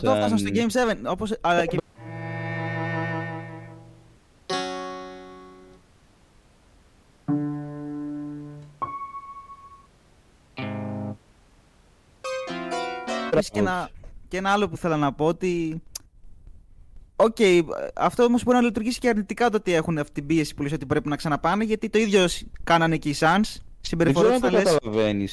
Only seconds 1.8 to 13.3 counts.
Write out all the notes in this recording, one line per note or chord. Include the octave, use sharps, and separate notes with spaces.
A#2 E3
F#3 C#4
D3
C#6
G#2 C3
C5 C#6 D#6
F3 C4 E4 F4
F#4 B4 F5 D7
A#3 C#4 F#4 C5 D5 E5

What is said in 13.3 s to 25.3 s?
επίσης και να, Και ένα άλλο που θέλω να πω ότι. Οκ, αυτό όμως μπορεί να λειτουργήσει και αρνητικά το ότι έχουν αυτή την πίεση που λες ότι πρέπει να ξαναπάνε, γιατί το ίδιο σ- κάνανε και οι Suns. Δεν Συμπεριφορά ξέρω του αν θα το λες, καταλαβαίνεις.